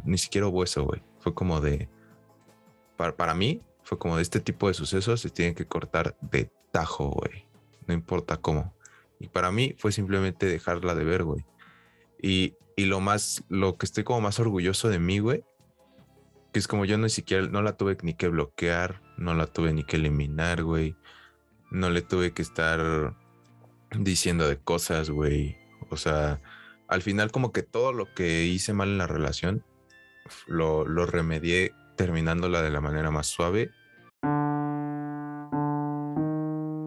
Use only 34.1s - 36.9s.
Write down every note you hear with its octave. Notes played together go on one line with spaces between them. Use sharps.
D3
D3
D#3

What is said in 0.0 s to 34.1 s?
Ni siquiera hubo eso, güey. Fue como de para, para mí fue como de este tipo de sucesos se tienen que cortar de tajo, güey. No importa cómo. Y para mí fue simplemente dejarla de ver, güey. Y, y lo más, lo que estoy como más orgulloso de mí, güey, que es como yo ni siquiera, no la tuve ni que bloquear, no la tuve ni que eliminar, güey. No le tuve que estar diciendo de cosas, güey. O sea, al final como que todo lo que hice mal en la relación, lo, lo remedié terminándola de la manera más suave